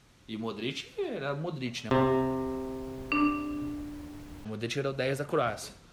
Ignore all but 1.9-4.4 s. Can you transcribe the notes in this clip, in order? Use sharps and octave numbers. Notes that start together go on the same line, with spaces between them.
C3
D4